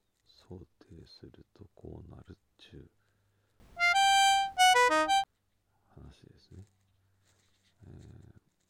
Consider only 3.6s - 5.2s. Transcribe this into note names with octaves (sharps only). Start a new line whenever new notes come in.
F5
G5
F#5
B4
D#4
G5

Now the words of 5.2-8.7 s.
話ですね。えー